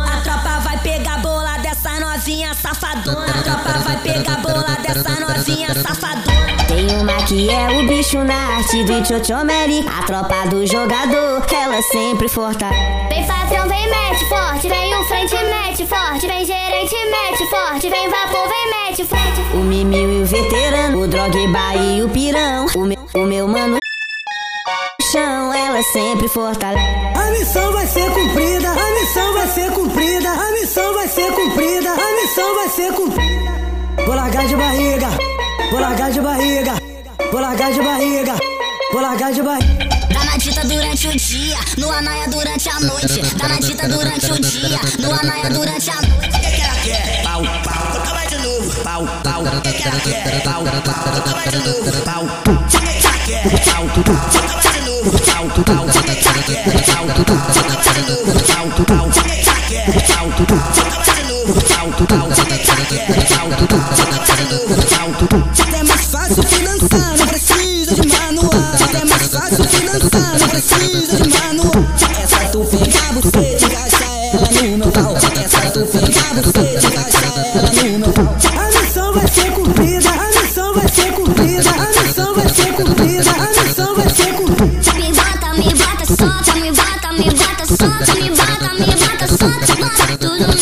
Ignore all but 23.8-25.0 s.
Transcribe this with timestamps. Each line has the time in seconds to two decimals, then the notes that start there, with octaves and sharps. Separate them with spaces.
23.82 A6 E7
24.27 G#5 A#6
24.65 C#5 F#5 A#5 D6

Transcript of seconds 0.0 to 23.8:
A tropa vai pegar bola dessa novinha safadona. A tropa vai pegar bola dessa novinha safadona. Tem uma que é o bicho na arte do Tchotchomeri A tropa do jogador, ela sempre fortalece Vem patrão, vem mete forte Vem o frente, mete forte Vem gerente, mete forte Vem vapor, vem O Mimil e o veterano, o Drogba e o pirão O meu, o meu mano